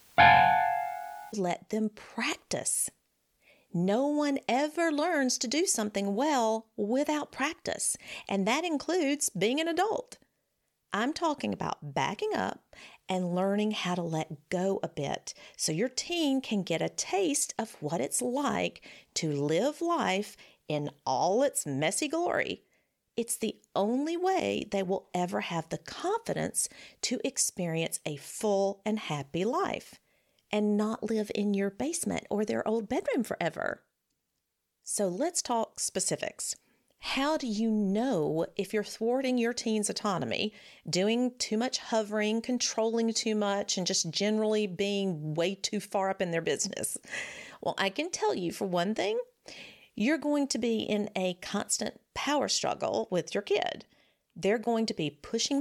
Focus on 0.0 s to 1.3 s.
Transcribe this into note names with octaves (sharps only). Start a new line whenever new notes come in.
F5 F#5 G#5 A5